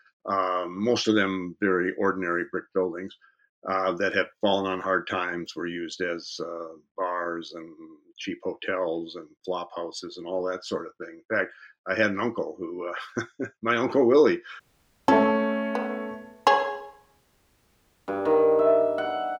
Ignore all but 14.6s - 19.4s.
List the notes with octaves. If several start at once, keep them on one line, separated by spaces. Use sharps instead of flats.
A3 C#4 A4
B3
G#4 C#5
G2
D#3
E5
F#5